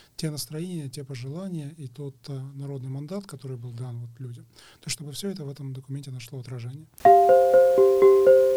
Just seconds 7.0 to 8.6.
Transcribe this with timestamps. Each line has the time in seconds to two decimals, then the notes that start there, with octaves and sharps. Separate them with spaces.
7.05 G4 F5
7.29 C5
7.54 C5
7.78 G4
8.02 G4
8.27 C5